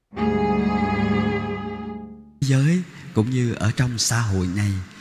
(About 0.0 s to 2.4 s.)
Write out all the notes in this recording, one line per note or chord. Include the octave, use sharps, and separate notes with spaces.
D2 G#2 G3 G#4